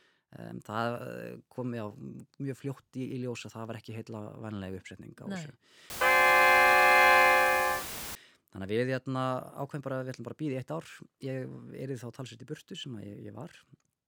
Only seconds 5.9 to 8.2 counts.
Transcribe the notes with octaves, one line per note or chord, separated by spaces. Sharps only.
C4 F#4 C5 D5 G#5